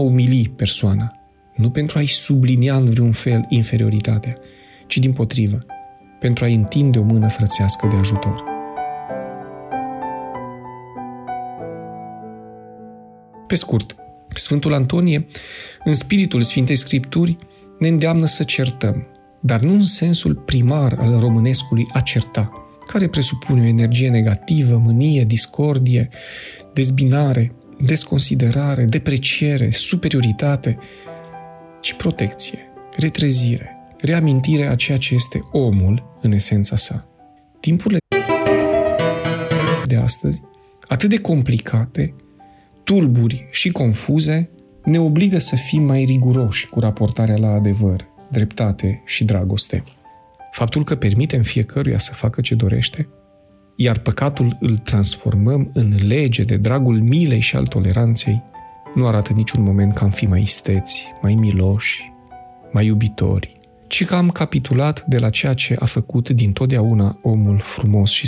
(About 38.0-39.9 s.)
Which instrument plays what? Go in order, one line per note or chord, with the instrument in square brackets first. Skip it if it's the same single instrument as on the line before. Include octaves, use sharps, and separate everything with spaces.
[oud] G4
E4
[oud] D#4 [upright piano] G4
[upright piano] D#5
E5
D#5
[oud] E3
E3
E3
D#3
E3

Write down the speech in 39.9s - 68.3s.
de astăzi, atât de complicate, tulburi și confuze, ne obligă să fim mai riguroși cu raportarea la adevăr, dreptate și dragoste. Faptul că permitem fiecăruia să facă ce dorește, iar păcatul îl transformăm în lege de dragul milei și al toleranței, nu arată niciun moment că am fi mai isteți, mai miloși, mai iubitori, ci că am capitulat de la ceea ce a făcut din totdeauna omul frumos și